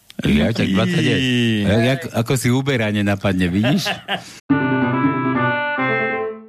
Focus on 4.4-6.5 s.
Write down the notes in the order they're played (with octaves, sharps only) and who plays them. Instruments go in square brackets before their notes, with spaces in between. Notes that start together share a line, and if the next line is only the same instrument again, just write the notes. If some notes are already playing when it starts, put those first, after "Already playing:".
[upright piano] D3 [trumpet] D4
[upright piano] C3
C3
B2
[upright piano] C3 [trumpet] E4
[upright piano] D3
C3
C3
[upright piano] B2 [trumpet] D4
[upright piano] C3 [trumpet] C4
[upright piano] A3
A3
A3